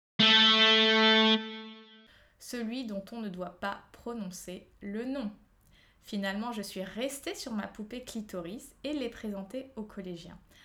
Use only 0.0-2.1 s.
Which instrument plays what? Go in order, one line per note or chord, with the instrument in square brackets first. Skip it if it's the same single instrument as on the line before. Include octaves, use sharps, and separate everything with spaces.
[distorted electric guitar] A3 A4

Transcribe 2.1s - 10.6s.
celui dont on ne doit pas prononcer le nom. Finalement, je suis restée sur ma poupée clitoris et l'ai présentée aux collégiens.